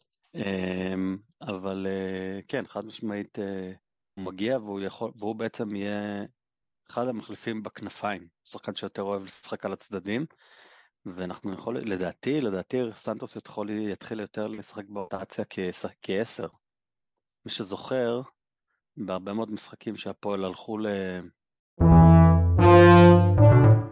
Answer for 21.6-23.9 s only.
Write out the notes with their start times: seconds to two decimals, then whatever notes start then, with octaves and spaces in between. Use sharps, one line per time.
21.80 F2 E3
21.91 E2
22.02 F2
22.58 G2 F3
23.37 A2 D3 D4
23.52 B2
23.64 A2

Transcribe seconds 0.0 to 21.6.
אמ, אבל אה, כן, חד משמעית אה, הוא מגיע והוא, יכול, והוא בעצם יהיה אחד המחליפים בכנפיים, שחקן שיותר אוהב לשחק על הצדדים. ואנחנו יכול, לדעתי, לדעתי סנטוס יכול, יתחיל יותר לשחק באוטציה כעשר, מי שזוכר, בהרבה מאוד משחקים שהפועל הלכו ל...